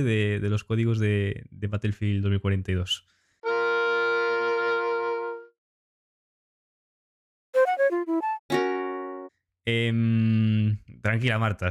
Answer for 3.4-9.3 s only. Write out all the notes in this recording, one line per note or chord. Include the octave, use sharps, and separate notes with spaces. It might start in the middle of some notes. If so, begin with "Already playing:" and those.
F4 A#4 F6
C5
F#5
C#5
F4
E4
A5
C#4 F#4 A#4